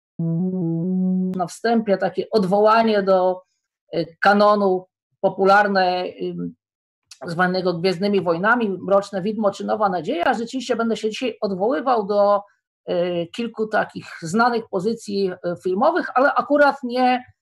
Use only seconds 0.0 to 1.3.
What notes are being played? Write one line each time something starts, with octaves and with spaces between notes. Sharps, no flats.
E3
F#3
F#3
E3
F#3